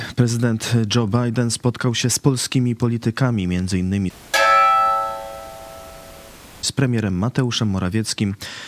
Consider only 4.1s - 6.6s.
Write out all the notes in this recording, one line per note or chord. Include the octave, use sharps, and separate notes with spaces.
C#5 E5 G5 A5